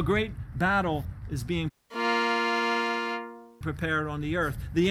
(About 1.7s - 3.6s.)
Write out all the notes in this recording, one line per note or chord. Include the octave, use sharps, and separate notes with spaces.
A#3 F4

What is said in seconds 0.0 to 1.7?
great battle is being